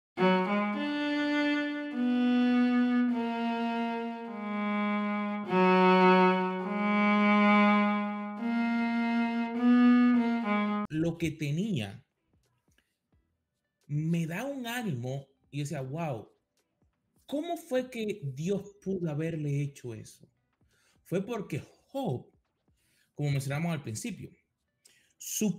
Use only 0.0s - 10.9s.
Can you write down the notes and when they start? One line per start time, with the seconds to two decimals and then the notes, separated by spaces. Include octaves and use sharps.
0.18 F#3
0.48 G#3
0.77 D4
1.95 B3
3.12 A#3
4.29 G#3
5.46 F#3
6.64 G#3
8.40 A#3
9.57 B3
10.17 A#3
10.45 G#3